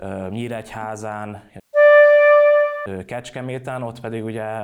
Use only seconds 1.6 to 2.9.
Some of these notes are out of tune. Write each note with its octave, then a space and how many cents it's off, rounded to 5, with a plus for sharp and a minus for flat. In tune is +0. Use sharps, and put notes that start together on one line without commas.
D5 +5